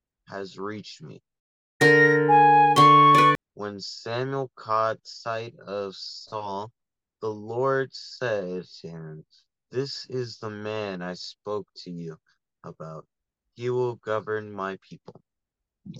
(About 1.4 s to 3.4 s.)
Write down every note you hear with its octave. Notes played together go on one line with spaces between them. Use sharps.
D3 A#4 A#6
G#5
D3 C6 C#6
B4 D5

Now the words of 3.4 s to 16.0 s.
When Samuel caught sight of Saul, the Lord said to him, This is the man I spoke to you about. He will govern my people.